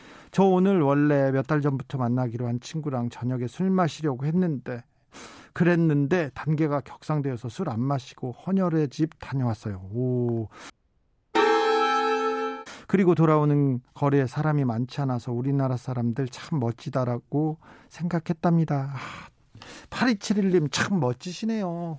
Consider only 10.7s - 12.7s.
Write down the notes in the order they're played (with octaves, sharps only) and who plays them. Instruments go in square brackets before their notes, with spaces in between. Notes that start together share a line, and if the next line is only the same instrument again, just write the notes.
[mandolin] C4 [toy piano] E4 G#4 [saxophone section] A4 [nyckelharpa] G5 G#5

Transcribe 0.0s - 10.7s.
저 오늘 원래 몇 달 전부터 만나기로 한 친구랑 저녁에 술 마시려고 했는데 그랬는데 단계가 격상되어서 술 안 마시고 헌혈의 집 다녀왔어요. 오.